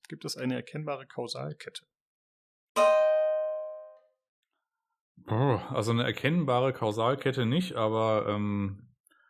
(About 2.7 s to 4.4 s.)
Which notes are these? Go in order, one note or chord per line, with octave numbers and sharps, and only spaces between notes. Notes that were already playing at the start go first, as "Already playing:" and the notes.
C5 D#5 G5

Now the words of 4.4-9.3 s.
Also eine erkennbare Kausalkette nicht, aber ähm,